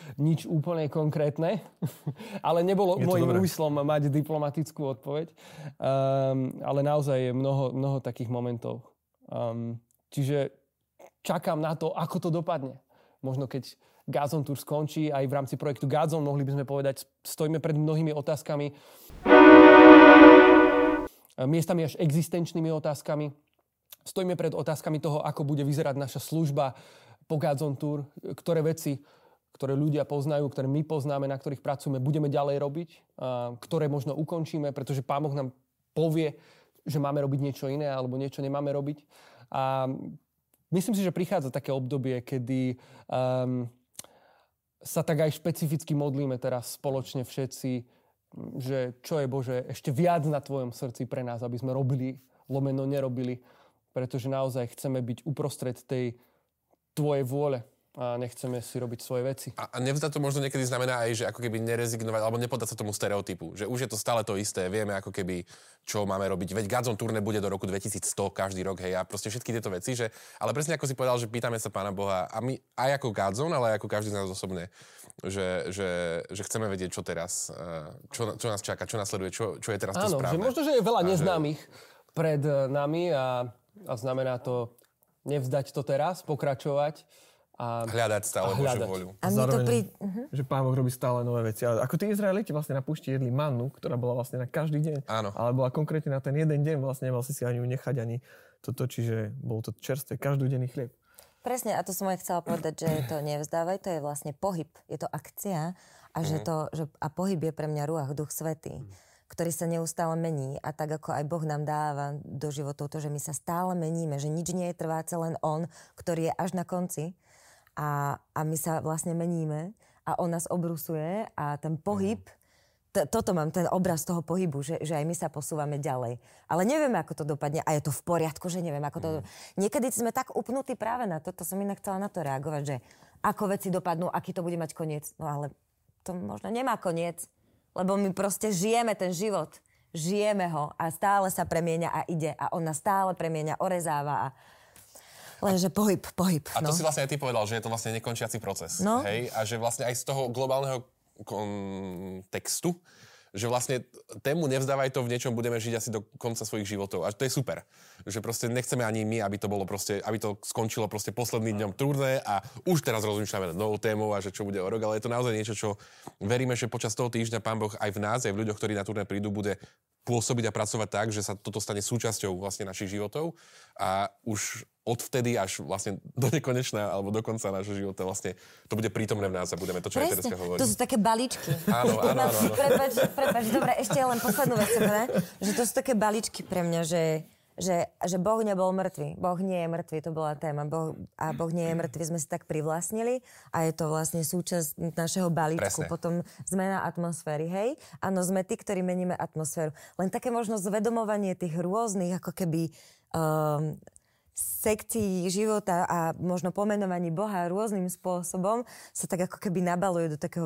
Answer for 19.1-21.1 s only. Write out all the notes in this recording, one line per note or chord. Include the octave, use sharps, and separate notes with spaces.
D4 D#4 F#4 B4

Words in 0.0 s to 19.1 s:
nič úplne konkrétne, ale nebolo môjim úmyslom mať diplomatickú odpoveď. Um, ale naozaj je mnoho, mnoho takých momentov. Um, čiže čakám na to, ako to dopadne. Možno keď Gazon Tour skončí, aj v rámci projektu Gazon, mohli by sme povedať, stojíme pred mnohými otázkami,